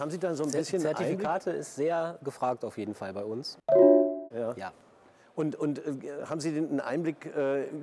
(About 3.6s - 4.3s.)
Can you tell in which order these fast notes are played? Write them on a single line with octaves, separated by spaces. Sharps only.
E5 C#5 F#4 F4 D4